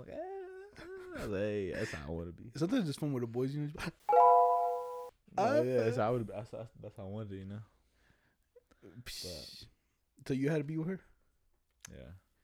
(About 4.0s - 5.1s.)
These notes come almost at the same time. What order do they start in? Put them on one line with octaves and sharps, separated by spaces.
G#5 B4 F5 B5